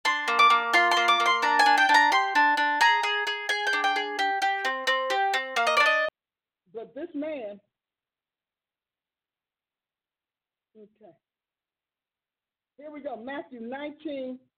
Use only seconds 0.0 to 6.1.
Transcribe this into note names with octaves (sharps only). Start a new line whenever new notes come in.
D4 C6
A#3
D6
A#3
F4 C6
C6
A#3
D6
A#3
C6
D4 A#5
G#5
D4
G5
D4
A#5
G4 C6
D4
D4
G#4 A#5
G#4
G#4
G#4 G#5
G5
D4
G5
G#4
G4
G4
C4
C4
G4
C4
A#3 F5
D#5
D4 D5
D#5